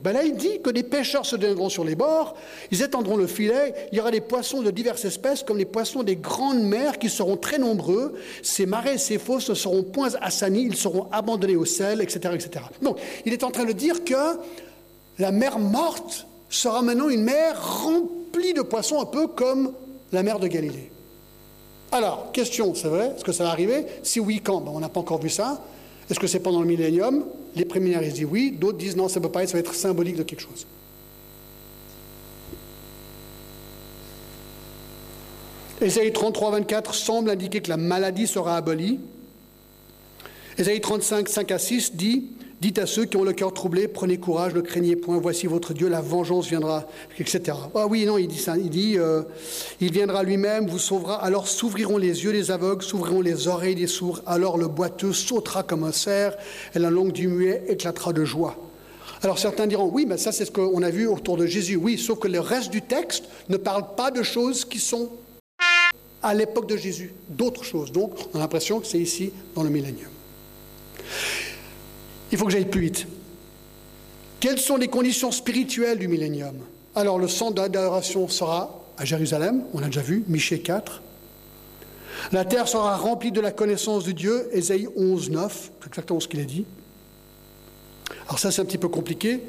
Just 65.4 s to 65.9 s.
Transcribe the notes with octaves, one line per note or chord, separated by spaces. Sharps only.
F4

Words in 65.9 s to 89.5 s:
à l'époque de Jésus d'autres choses. Donc, on a l'impression que c'est ici, dans le millénium. Il faut que j'aille plus vite. Quelles sont les conditions spirituelles du millénium? Alors, le centre d'adoration sera à Jérusalem, on a déjà vu, Michée 4. La terre sera remplie de la connaissance de Dieu, Ésaïe 11, 9, c'est exactement ce qu'il a dit. Alors ça, c'est un petit peu compliqué.